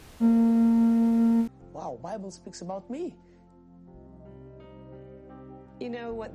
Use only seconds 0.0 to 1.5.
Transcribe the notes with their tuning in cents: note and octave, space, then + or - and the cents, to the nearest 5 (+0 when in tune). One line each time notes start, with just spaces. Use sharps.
A#3 -25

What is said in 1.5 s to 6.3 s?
wow, Bible speaks about me. You know what?